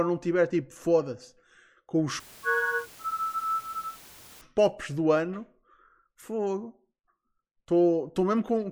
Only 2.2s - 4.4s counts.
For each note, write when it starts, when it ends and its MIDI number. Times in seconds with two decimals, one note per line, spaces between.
2.44 2.79 70
2.44 2.79 85
2.44 2.79 90
2.44 2.79 92
2.99 3.90 88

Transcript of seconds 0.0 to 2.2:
não tiver tipo, foda-se, com os